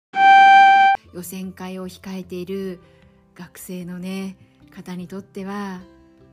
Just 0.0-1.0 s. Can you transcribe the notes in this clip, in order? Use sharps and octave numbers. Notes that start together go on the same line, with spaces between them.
G5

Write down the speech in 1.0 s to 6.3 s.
予選会を控えている学生のね方にとっては